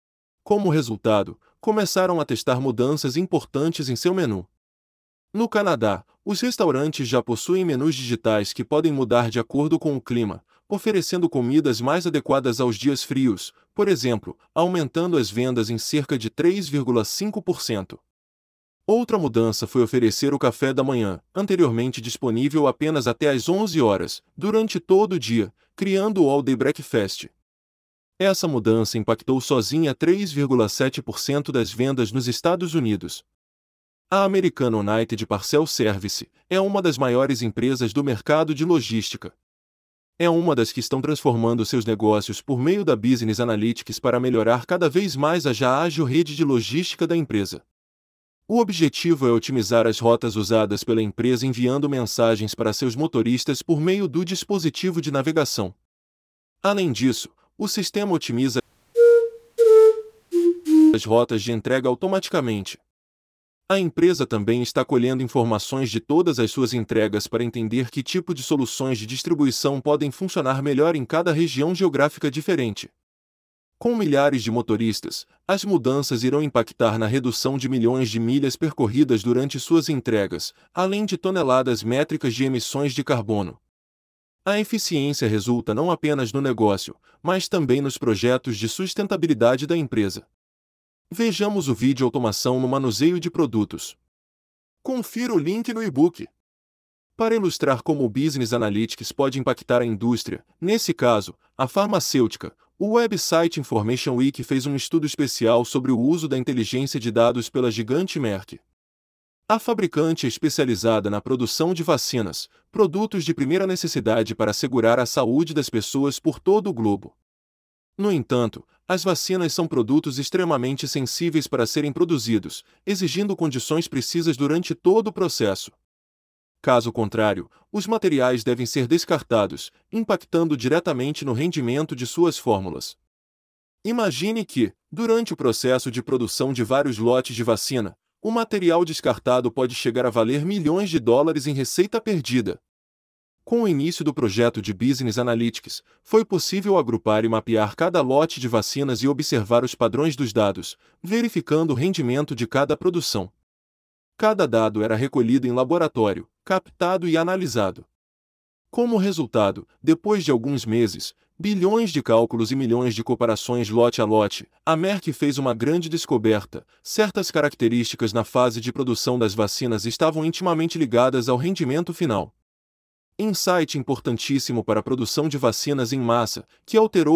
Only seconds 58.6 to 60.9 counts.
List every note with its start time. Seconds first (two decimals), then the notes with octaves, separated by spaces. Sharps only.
58.96 A#4
59.58 A#4
59.65 A4
60.33 F4
60.67 D#4